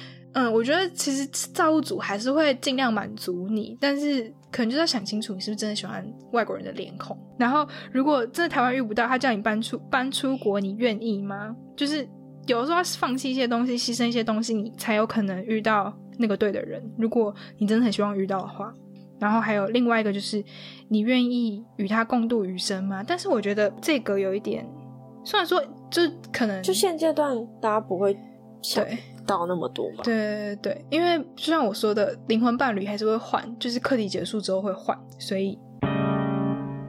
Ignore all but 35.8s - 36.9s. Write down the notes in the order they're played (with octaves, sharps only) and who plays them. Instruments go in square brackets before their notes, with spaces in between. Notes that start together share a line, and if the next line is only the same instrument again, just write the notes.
[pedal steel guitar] C#3 G3 A3 D#5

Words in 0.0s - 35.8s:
嗯，我觉得其实造物主还是会尽量满足你，但是可能就是要想清楚你是不是真的喜欢外国人的脸孔。然后，如果真的台湾遇不到，他叫你搬出搬出国，你愿意吗？就是有的时候要放弃一些东西，牺牲一些东西，你才有可能遇到那个对的人。如果你真的很希望遇到的话，然后还有另外一个就是你愿意与他共度余生吗？但是我觉得这个有一点，虽然说就可能就现阶段大家不会想。到那么多吧？对对对，因为就像我说的，灵魂伴侣还是会换，就是课题结束之后会换，所以